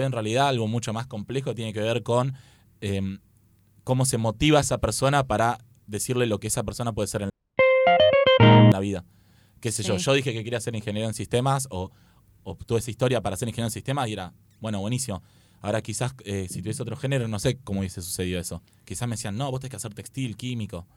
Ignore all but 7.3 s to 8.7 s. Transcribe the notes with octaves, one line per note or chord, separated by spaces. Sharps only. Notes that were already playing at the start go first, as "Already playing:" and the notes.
C5
F5
D#5
C#5
C5
A#2 G#3 D#4 A#4